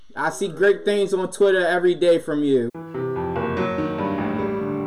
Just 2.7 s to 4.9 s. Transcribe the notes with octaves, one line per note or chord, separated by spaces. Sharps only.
E3
C3
F2
F#1
F#3
D#3
G2
A1
G3
D3